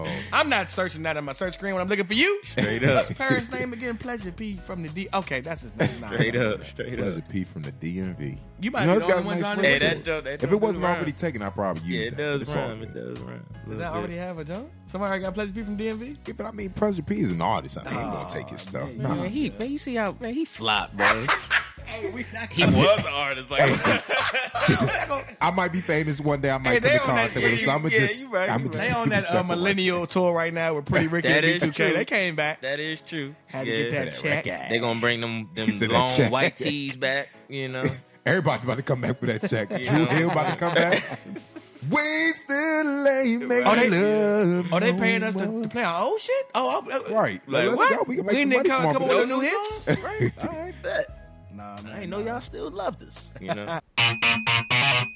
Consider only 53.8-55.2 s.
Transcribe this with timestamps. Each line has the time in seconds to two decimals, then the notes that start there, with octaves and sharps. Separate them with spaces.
53.99 A#2
54.24 A#2
54.48 A#2
54.72 B2
54.82 C#3
54.92 B2